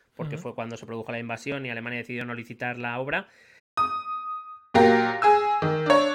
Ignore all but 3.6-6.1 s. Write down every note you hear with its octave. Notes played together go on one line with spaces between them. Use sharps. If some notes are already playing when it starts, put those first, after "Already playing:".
D#6
A#2 F#3 G4 A#4 F5 A#6
G#4 G#5 E6
D#3
D4 C#5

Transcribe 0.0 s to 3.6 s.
porque fue cuando se produjo la invasión y Alemania decidió no licitar la obra.